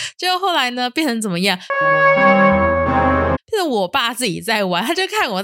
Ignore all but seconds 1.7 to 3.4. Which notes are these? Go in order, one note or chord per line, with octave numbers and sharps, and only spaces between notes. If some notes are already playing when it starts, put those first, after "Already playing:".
Already playing: C#5
D#3
G3 C4
E2 C#5
C3 D#3 G#3 C4 C#5